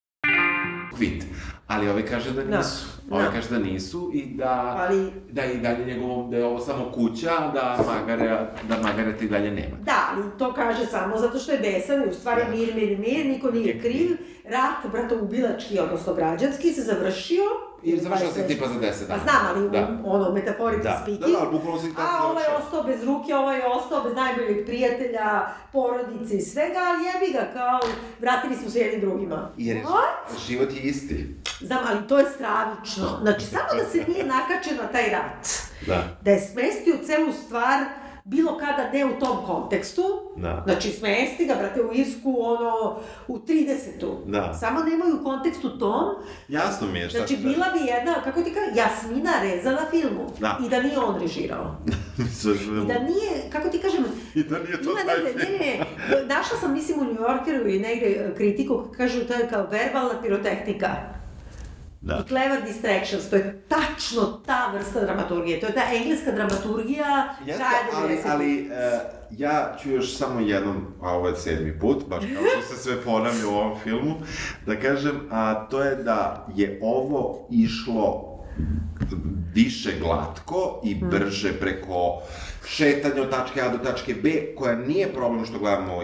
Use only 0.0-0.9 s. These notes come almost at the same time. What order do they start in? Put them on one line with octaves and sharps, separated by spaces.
D4 G4 F4 F3